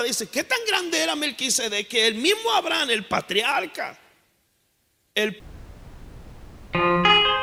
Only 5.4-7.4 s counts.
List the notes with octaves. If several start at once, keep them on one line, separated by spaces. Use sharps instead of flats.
F3
G#4
C5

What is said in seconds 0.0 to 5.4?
dice, ¿qué tan grande era Melquisedec que el mismo Abraham, el patriarca, el